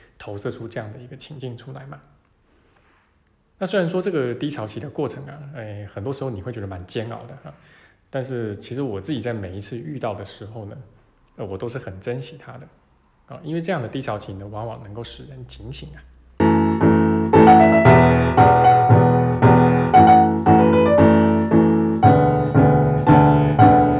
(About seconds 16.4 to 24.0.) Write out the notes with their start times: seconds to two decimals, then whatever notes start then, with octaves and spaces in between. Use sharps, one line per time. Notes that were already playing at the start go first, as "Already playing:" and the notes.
Already playing: F#2 E3 A3 A4
16.81 F#2 E3 A3
17.33 F#2 E3 A3 A4
17.47 F#5
17.60 E5
17.72 E5
17.85 E1 E2 B2 B3 E5
18.37 E1 E2 B2 B3 F#5
18.64 F#5
18.89 E1 E2 B2 B3
19.42 E1 E2 B2 B3
19.93 F#2 E3 A3 F#5
20.07 F#5
20.46 F#2 E3 A3 F#4
20.59 B4
20.73 B4
20.86 D5
20.98 F#2 E3 A3
21.51 F#2 E3 A3
22.03 E1 D2 D3 B3 F#5
22.55 E1 D2 D3 B3
23.07 E1 D2 D3 B3 A5
23.59 E1 D2 D3 B3 F#5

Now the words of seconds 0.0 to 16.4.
投射出这样的一个情境出来嘛。那虽然说这个低潮期的过程啊，哎，很多时候你会觉得蛮煎熬的哈，但是其实我自己在每一次遇到的时候呢，呃，我都是很珍惜它的啊，因为这样的低潮期呢，往往能够使人警醒啊，